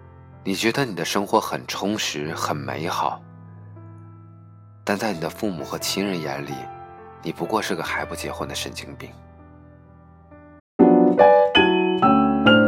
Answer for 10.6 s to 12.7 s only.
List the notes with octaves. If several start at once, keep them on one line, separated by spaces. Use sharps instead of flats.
F3 F#3 B3 D4
B4 D5 G#5
F#3 E4 A5 G#6 D#7 F#7
D2 C#4 G5 E6
A2 D4 C5 F6 F7